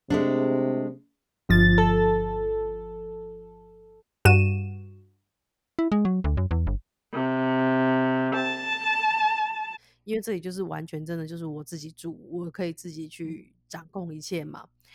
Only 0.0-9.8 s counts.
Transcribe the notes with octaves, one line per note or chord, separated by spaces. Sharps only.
C3 G#3 A3 D4
G1 F3 A6
A4
G2 F#4 D#7 E7
E4
G#3
F#3
D2
F#2
E2
G1
C3
A5